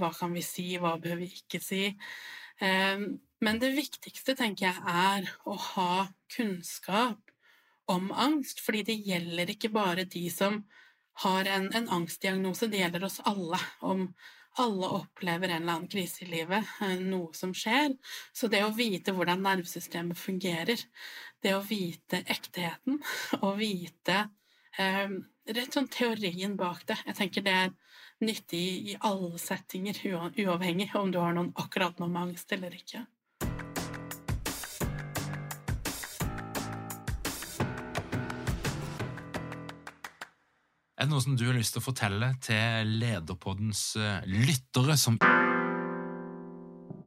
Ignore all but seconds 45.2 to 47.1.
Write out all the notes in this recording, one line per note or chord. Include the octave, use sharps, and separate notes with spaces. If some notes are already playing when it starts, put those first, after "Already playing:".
F3 G3 B3 C4